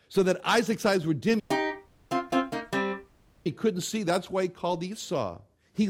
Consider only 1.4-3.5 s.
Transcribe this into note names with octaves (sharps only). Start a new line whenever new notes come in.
D#4 G4
C4 F4
C4 F4
A#3 D#4
G3 C4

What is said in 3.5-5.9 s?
He couldn't see. That's why he called Esau. He